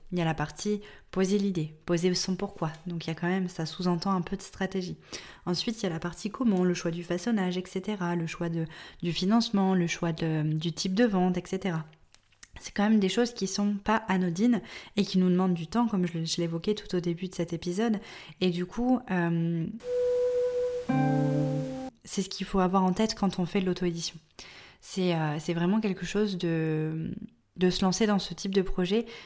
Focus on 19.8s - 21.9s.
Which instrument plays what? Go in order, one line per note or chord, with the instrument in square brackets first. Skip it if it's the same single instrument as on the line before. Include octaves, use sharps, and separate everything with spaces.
[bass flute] B4
[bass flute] D3 [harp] C4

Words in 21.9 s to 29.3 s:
c'est ce qu'il faut avoir en tête quand on fait de l'auto-édition. C'est euh, vraiment quelque chose de de se lancer dans ce type de projet